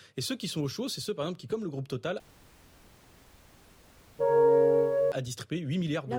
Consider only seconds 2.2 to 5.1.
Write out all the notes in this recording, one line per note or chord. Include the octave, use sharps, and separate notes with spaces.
C#3 A#4 C#5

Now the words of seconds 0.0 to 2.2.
Et ceux qui sont au chaud, c'est ceux, par exemple, qui, comme le groupe Total,